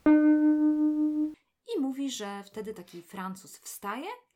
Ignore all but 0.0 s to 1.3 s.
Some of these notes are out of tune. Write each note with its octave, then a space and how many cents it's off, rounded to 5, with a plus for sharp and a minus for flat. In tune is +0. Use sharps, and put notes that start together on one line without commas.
D#4 -45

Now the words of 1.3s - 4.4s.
i mówi, że wtedy taki Francuz wstaje